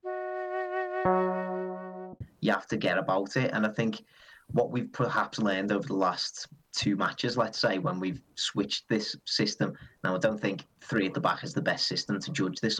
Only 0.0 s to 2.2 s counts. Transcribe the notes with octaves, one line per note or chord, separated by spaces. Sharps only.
F#4 D#5
F#3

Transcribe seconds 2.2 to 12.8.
you have to get about it. And I think what we've perhaps learned over the last two matches, let's say, when we've switched this system. Now, I don't think three at the back is the best system to judge this